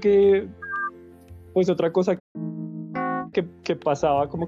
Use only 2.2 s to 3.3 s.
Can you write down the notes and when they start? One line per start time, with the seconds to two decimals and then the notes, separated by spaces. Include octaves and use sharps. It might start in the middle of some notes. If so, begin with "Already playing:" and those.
2.35 E3 A3 D#4
2.95 C4 F#4